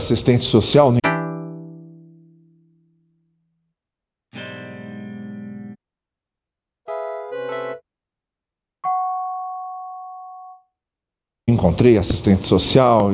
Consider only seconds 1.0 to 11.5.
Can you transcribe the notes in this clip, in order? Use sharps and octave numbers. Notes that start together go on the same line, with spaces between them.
E3 D4 E4 G4
B1 G#2 D3 G3 G#3 C5
G#4 B4 E5 F5
C3 C#4 B4 C5
A4 E5
F#5 C#6